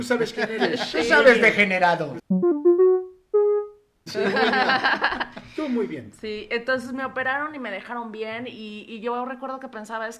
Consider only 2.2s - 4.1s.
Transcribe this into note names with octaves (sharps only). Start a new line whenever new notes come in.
F#3
F4
D4
F4
F#4
G#4